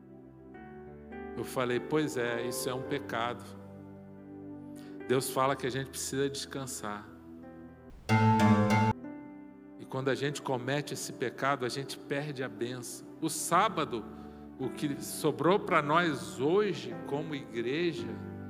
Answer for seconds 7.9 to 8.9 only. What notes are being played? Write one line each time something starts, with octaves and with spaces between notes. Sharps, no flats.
A2
G#2
A2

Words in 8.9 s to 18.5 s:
E quando a gente comete esse pecado, a gente perde a benção. O sábado, o que sobrou para nós hoje, como igreja,